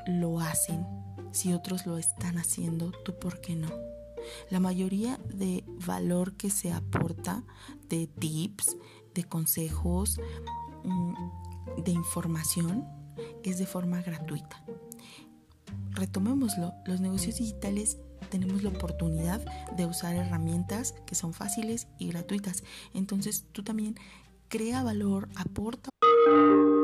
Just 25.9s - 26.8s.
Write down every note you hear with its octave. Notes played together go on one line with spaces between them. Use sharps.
A#4 D#6
D4
G4